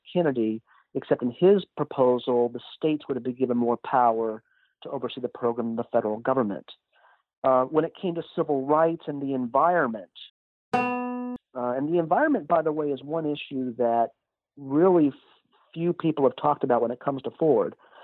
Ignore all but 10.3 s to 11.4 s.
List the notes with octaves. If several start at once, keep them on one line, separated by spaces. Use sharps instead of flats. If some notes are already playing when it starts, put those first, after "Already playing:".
B3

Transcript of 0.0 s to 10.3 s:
Kennedy, except in his proposal, the states would have been given more power to oversee the program than the federal government. Uh, when it came to civil rights and the environment,